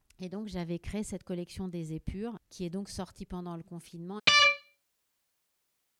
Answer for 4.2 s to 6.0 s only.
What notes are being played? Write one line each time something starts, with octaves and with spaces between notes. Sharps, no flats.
D5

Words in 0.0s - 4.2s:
Et donc j'avais créé cette collection des épures qui est donc sortie pendant le confinement